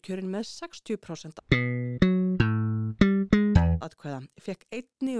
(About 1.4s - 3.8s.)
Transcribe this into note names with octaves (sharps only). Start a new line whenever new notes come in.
B2
F#3
A2
G3
G#3
E2